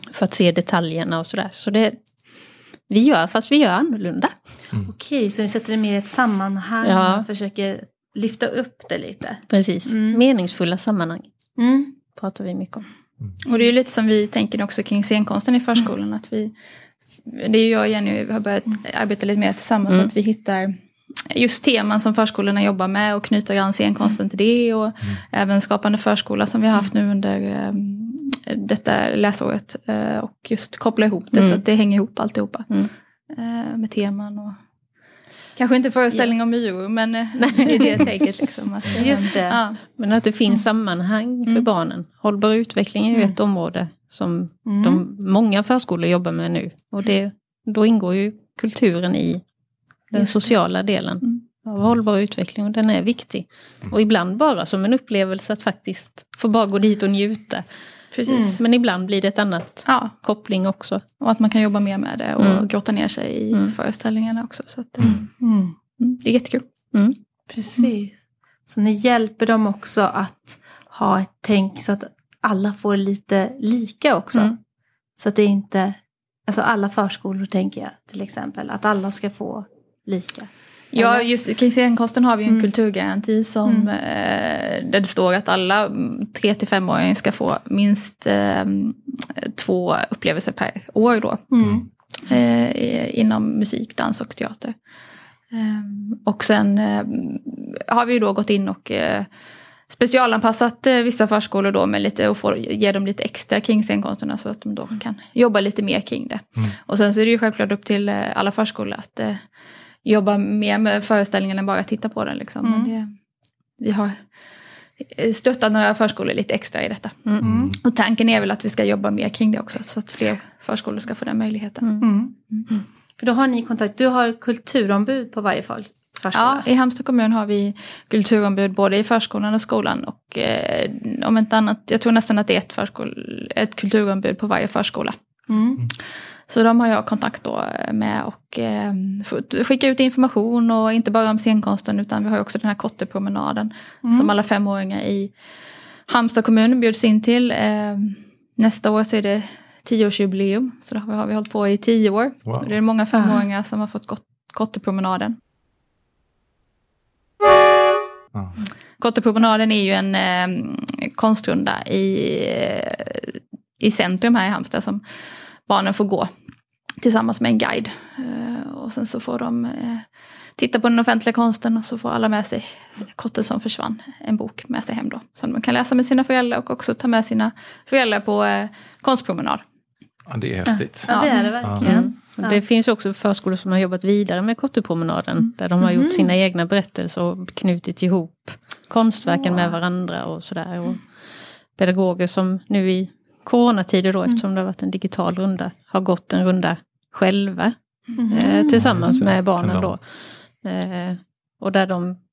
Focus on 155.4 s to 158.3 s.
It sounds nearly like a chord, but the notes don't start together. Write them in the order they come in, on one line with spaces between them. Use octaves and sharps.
G#4 D5 F#4